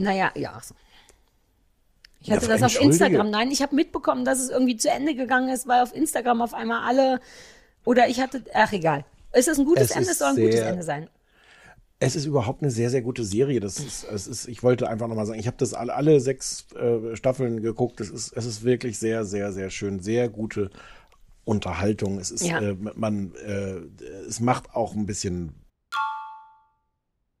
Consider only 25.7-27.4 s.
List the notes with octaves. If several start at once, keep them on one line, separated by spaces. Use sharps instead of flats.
A5 C#6 D6 F6